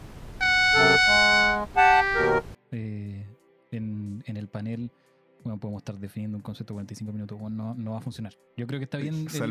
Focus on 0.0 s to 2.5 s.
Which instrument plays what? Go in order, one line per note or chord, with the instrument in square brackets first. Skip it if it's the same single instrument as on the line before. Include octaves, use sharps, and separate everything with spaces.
[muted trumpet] F#5
[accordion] F#2 C3 A4
G#3
[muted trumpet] G4 [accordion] F#5 A5
[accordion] D#2 B2 A#4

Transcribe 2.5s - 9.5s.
eh, en, en el panel, bueno, podemos estar definiendo un concepto de 45 minutos, bueno, no, no va a funcionar. Yo creo que está bien el,